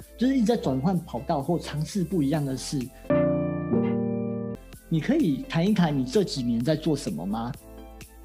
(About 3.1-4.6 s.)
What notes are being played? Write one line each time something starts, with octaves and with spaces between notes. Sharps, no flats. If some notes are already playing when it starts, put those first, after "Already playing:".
Already playing: F2 D3 F3 D5
A#2 G3 A#3